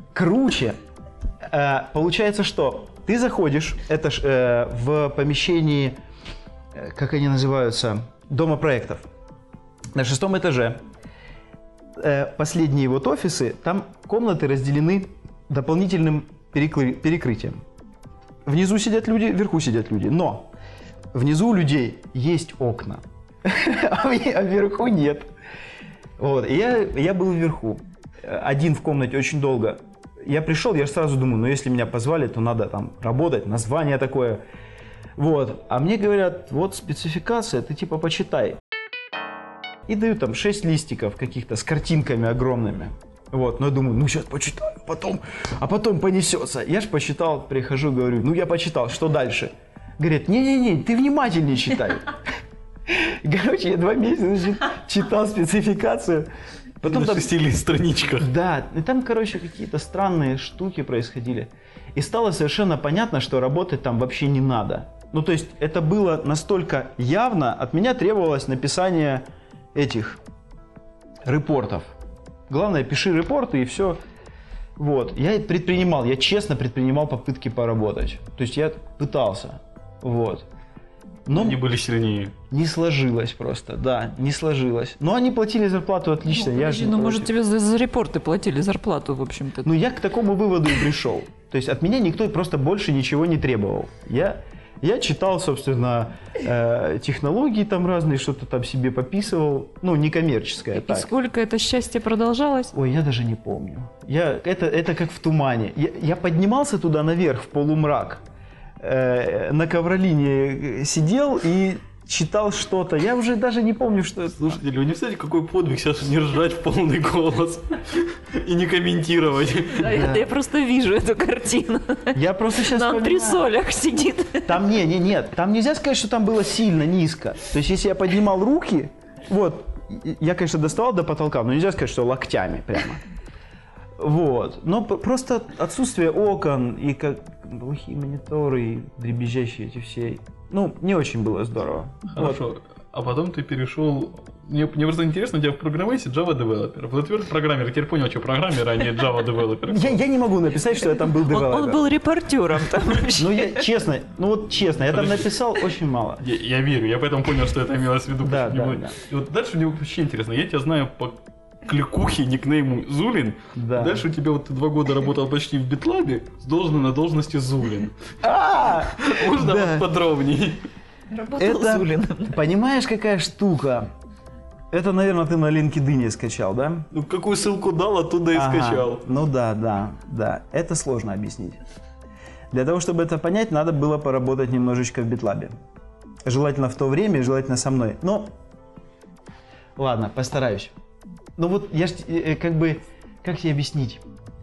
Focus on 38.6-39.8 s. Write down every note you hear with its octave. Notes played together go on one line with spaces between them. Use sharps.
A4
B4
F#2 D#3 A3 D#5
F#5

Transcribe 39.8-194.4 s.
И дают там 6 листиков каких-то с картинками огромными. Вот, но я думаю, ну сейчас почитаю, потом, а потом понесется. Я ж посчитал, прихожу, говорю, ну я почитал, что дальше? Говорят, не-не-не, ты внимательнее читай. Короче, я два месяца читал спецификацию. Потом на там шести страничках. да, и там, короче, какие-то странные штуки происходили. И стало совершенно понятно, что работать там вообще не надо. Ну, то есть это было настолько явно, от меня требовалось написание этих репортов. Главное, пиши репорты и все. Вот. Я предпринимал, я честно предпринимал попытки поработать. То есть я пытался. Вот. Но Они были сильнее. не сложилось просто, да, не сложилось. Но они платили зарплату отлично. Ну, я подожди, же не ну, может, тебе за, за репорты платили зарплату, в общем-то. Ну, я к такому выводу и пришел. То есть от меня никто просто больше ничего не требовал. Я, я читал, собственно, э, технологии там разные, что-то там себе пописывал. Ну, некоммерческое, И так. сколько это счастье продолжалось? Ой, я даже не помню. Я, это, это как в тумане. Я, я поднимался туда наверх, в полумрак. э, на ковролине э, сидел и читал что-то. Я уже даже не помню, что это. Слушайте, вы не представляете, какой подвиг сейчас не ржать в полный голос и не комментировать. Да, я, я просто вижу эту картину. Я просто сейчас На антресолях сидит. Там не, не, нет, там нельзя сказать, что там было сильно низко. То есть, если я поднимал руки, вот, я, конечно, доставал до потолка, но нельзя сказать, что локтями прямо. Вот. Но п- просто отсутствие окон и как глухие мониторы, и дребезжащие эти все. Ну, не очень было здорово. Вот. Хорошо. А потом ты перешел... Мне, мне просто интересно, у тебя в программисе Java Developer. В Flatware программер. Я теперь понял, что программер, а не Java Developer. Я, я не могу написать, что я там был Он, девелопер. он был репортером там вообще. Ну, я честно, ну вот честно, я там написал очень мало. Я, я верю, я поэтому понял, что это имелось в виду. Да, да, мне- И вот дальше мне вообще интересно. Я тебя знаю по кликухе, никнейму Зулин. Да. Дальше у тебя вот ты два года работал почти в Битлабе, с должной на должности Зулин. А, Можно подробней? Работал это, Зулиным. понимаешь, какая штука? Это, наверное, ты на LinkedIn скачал, да? Ну, какую ссылку дал, оттуда и Ага. скачал. Ну да, да, да. Это сложно объяснить. Для того, чтобы это понять, надо было поработать немножечко в битлабе. Желательно в то время, и желательно со мной. Но, ладно, постараюсь. Ну вот я ж, э, э, как бы, как тебе объяснить?